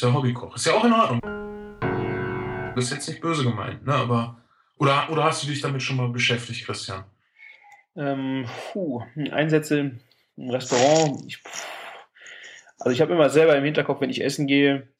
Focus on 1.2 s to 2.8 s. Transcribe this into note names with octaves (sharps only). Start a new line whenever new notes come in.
G#3 F6
C2 A2 C#3 F#3